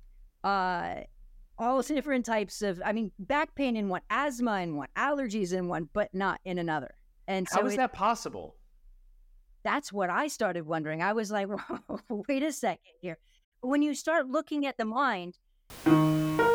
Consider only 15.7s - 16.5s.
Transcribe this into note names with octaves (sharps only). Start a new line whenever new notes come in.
D#3
A#4